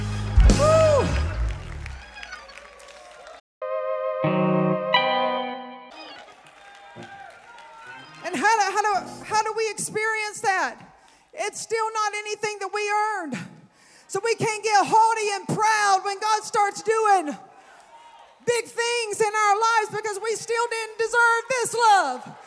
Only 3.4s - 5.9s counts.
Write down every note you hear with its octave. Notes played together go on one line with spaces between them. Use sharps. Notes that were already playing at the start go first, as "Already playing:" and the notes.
C5 D#5
D#3 F#3
B3 G5 B5